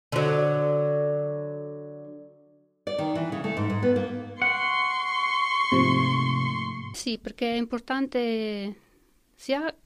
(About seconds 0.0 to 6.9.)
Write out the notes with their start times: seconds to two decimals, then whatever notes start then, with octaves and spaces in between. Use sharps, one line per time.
0.12 D3 F#3
2.87 D5
2.98 D#3
3.15 E3
3.32 C#3
3.44 A3
3.57 G#2
3.70 G#2
3.82 B3
3.96 A#3
4.42 F#5 C6 C#6
5.72 G#2 C3 F3 A3 A#3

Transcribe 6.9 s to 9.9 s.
sì, perché è importante sia